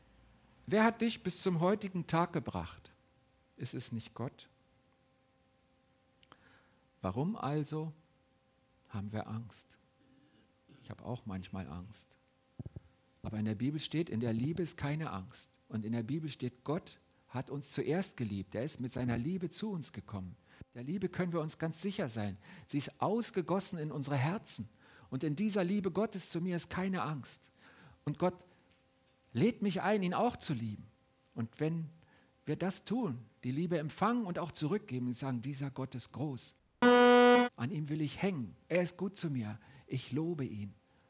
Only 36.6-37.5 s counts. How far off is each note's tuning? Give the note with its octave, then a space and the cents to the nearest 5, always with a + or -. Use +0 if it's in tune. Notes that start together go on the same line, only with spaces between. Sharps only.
B3 -15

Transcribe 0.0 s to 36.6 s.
Wer hat dich bis zum heutigen Tag gebracht? Ist es nicht Gott? Warum also haben wir Angst? Ich habe auch manchmal Angst. Aber in der Bibel steht, in der Liebe ist keine Angst. Und in der Bibel steht, Gott hat uns zuerst geliebt. Er ist mit seiner Liebe zu uns gekommen. Der Liebe können wir uns ganz sicher sein. Sie ist ausgegossen in unsere Herzen. Und in dieser Liebe Gottes zu mir ist keine Angst. Und Gott lädt mich ein, ihn auch zu lieben. Und wenn wir das tun, die Liebe empfangen und auch zurückgeben und sagen, dieser Gott ist groß,